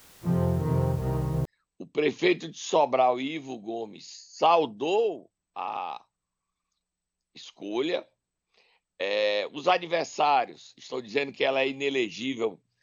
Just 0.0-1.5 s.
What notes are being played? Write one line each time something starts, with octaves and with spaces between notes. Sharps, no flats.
F2 C3 F3
F2 C3 D#3
C2 C3 D#3